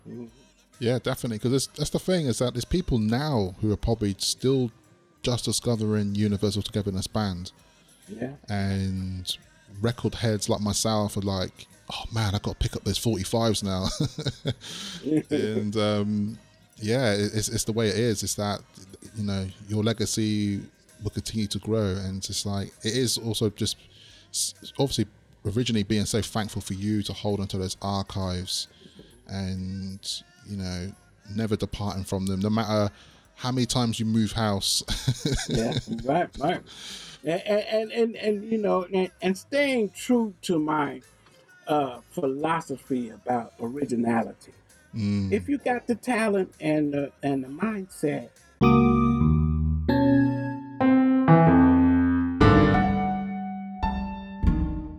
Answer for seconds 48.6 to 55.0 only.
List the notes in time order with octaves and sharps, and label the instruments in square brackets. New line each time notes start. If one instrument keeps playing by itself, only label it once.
[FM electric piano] C#2 A#3 F#4 D6 D#6
D#2
B2 C#4 A5 G#6
[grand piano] C4
E3
F2
[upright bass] G#1 D#4 [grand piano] G2 D3 D4
[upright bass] G3 [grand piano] F#5
[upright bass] G3 [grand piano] A5
[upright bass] D3 D#3